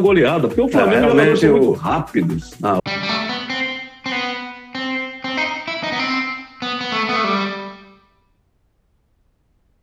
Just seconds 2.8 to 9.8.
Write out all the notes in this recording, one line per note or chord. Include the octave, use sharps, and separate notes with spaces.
G3
G3
A3
B3
C4
C4
B3
C4
C4
D#4
E4
D#4
B3
C4
B3
B3
A3
B3
A3
G3